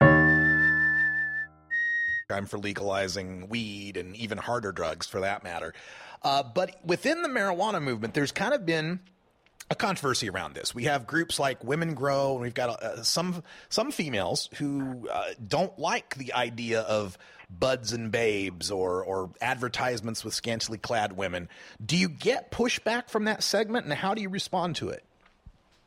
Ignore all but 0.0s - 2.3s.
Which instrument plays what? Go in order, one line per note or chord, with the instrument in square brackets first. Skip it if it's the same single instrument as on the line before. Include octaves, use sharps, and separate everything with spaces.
[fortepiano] D#2 C#5 [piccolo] A6
[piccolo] A#6